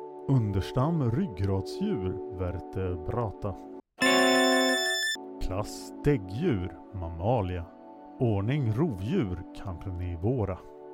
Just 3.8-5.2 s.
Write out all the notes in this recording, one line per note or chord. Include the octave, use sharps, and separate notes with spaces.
C4 F#4 C#5 E5 A6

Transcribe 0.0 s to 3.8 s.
Understam ryggradsdjur, Vertebrata.